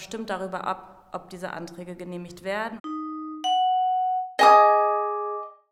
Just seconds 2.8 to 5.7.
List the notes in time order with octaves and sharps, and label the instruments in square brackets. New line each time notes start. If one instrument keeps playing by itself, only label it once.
[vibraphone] D#4
F#5
[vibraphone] G#4 D6 [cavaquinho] D#5 G#5 D#6